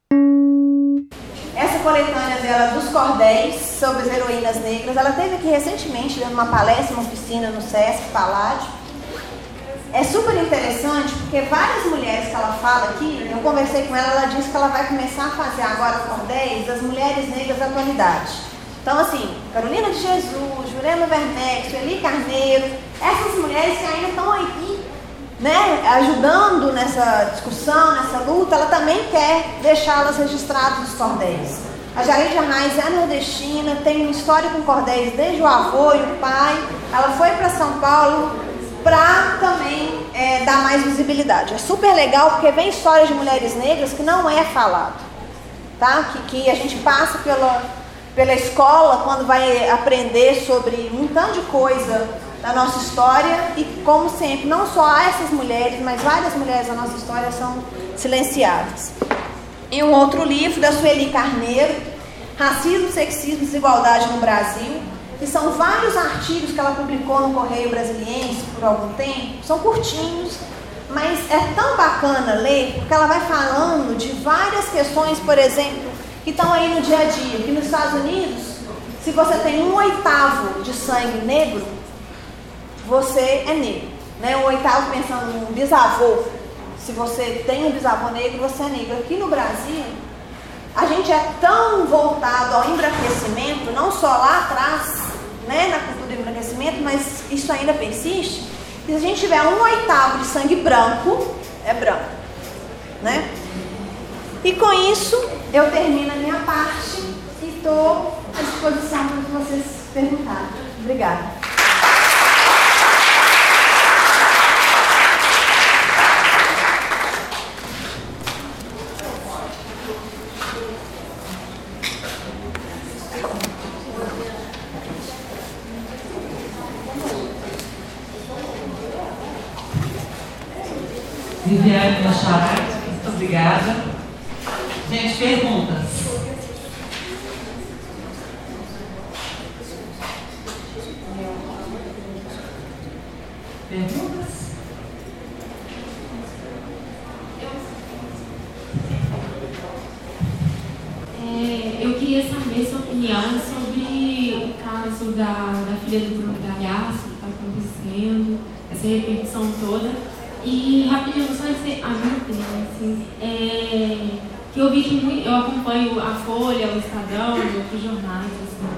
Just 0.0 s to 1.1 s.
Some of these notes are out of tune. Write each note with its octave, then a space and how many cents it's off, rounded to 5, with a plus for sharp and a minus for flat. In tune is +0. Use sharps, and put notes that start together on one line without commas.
C#4 +25